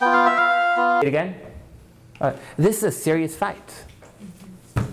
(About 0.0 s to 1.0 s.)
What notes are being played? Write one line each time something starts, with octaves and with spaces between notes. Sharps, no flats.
B3 F4 G5
F5
E5
F5
B3 F4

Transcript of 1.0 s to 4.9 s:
it again. Uh, this is a serious fight.